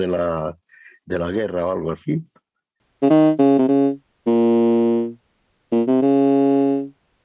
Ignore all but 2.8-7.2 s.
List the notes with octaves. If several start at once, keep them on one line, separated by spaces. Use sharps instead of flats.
C#3
D#3
C#3
C3
C#3
A#2
A#2
C3
C#3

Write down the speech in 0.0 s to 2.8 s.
de la, de la Guerra o algo así.